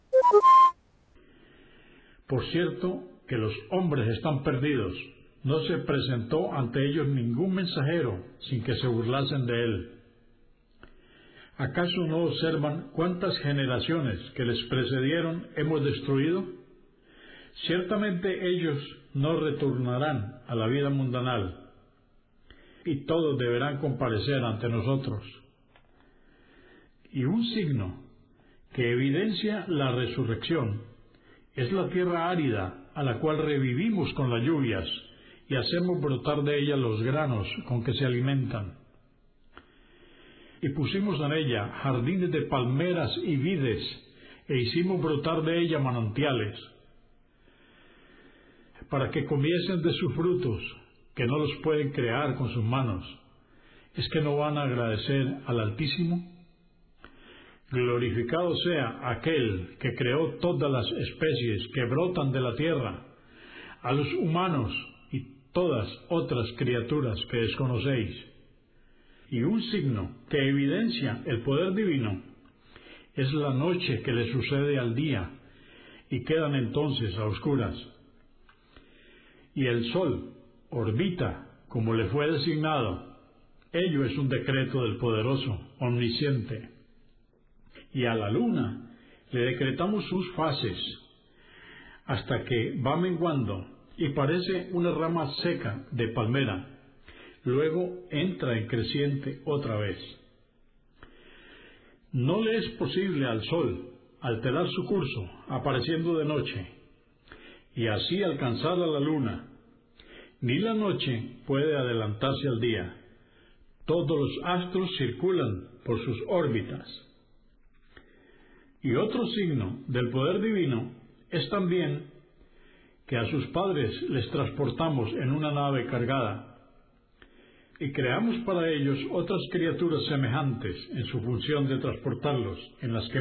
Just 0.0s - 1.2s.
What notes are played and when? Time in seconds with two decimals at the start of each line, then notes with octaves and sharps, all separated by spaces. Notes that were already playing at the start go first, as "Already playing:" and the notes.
0.13 C5
0.23 B5
0.33 G#4
0.42 C6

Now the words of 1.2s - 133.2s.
Por cierto que los hombres están perdidos, no se presentó ante ellos ningún mensajero sin que se burlasen de él. ¿Acaso no observan cuántas generaciones que les precedieron hemos destruido? Ciertamente ellos no retornarán a la vida mundanal, y todos deberán comparecer ante nosotros. Y un signo que evidencia la resurrección es la tierra árida a la cual revivimos con las lluvias y hacemos brotar de ella los granos con que se alimentan. Y pusimos en ella jardines de palmeras y vides, e hicimos brotar de ella manantiales, para que comiesen de sus frutos, que no los pueden crear con sus manos. ¿Es que no van a agradecer al Altísimo? Glorificado sea aquel que creó todas las especies que brotan de la tierra, a los humanos y todas otras criaturas que desconocéis. Y un signo que evidencia el poder divino es la noche que le sucede al día y quedan entonces a oscuras. Y el sol orbita como le fue designado. Ello es un decreto del poderoso, omnisciente. Y a la luna le decretamos sus fases hasta que va menguando y parece una rama seca de palmera. Luego entra en creciente otra vez. No le es posible al sol alterar su curso apareciendo de noche y así alcanzar a la luna. Ni la noche puede adelantarse al día. Todos los astros circulan por sus órbitas. Y otro signo del poder divino es también que a sus padres les transportamos en una nave cargada y creamos para ellos otras criaturas semejantes en su función de transportarlos, en las que